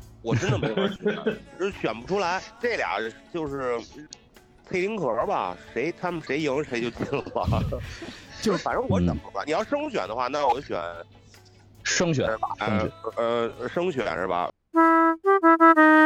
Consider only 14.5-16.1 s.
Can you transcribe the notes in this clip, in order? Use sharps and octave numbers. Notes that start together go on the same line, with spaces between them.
E4
G4
E4
E4
D#4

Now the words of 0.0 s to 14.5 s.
我真的没法选，就是选不出来。这俩就是配丁壳吧，谁他们谁赢谁就进了吧。就是反正我怎么吧，你要生选的话，那我就选生选是吧？呃呃，生选是吧？